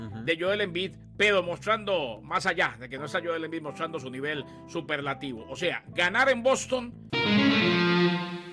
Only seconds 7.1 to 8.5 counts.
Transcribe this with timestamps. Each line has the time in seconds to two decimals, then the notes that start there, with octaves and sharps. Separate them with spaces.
7.14 A#4
7.26 G#3
7.37 C#4
7.49 A3
7.61 F3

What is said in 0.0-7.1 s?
de Joel Embiid, pero mostrando más allá de que no está Joel Embiid mostrando su nivel superlativo. O sea, ganar en Boston